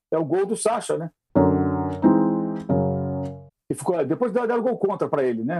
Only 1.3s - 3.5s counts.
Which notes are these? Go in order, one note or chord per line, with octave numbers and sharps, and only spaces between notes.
F#2 D3 F#3
E3 G#3 C4 D#4
F#2 C#3 F#3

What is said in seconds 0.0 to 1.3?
É o gol do Sacha, né?